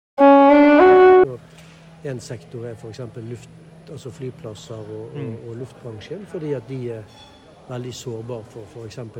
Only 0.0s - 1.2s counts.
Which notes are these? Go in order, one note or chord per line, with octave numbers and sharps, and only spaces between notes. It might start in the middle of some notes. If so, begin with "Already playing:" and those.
C#4
D4
F#4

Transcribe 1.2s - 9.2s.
og En sektor er f.eks. Altså flyplasser og, mm. og, og, luftbransjen, fordi at de er veldig sårbare for f.eks.